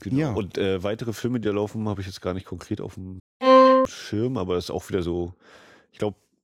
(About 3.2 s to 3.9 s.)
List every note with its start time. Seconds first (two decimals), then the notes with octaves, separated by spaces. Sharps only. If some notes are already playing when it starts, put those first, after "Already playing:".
3.42 C4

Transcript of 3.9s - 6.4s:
Schirm, aber das ist auch wieder so, ich glaube,